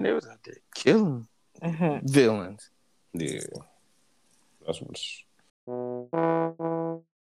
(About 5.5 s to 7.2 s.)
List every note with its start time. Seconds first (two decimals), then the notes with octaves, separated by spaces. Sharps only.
5.67 B2
6.13 E3
6.60 E3